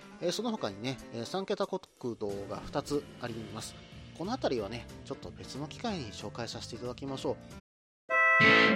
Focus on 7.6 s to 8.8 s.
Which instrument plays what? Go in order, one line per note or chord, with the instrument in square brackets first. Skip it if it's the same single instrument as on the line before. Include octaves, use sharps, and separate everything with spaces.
[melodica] C5 E5
[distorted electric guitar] A3 C#4